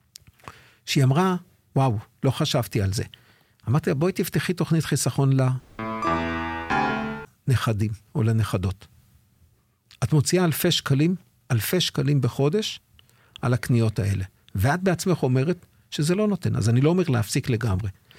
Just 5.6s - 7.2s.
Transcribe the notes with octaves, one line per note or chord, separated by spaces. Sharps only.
A2
E2 E4 D6
D2 C3 G5 G#5 C6 F6
A3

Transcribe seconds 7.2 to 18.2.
לנכדים או לנכדות. את מוציאה אלפי שקלים, אלפי שקלים בחודש על הקניות האלה. ואת בעצמך אומרת שזה לא נותן, אז אני לא אומר להפסיק לגמרי.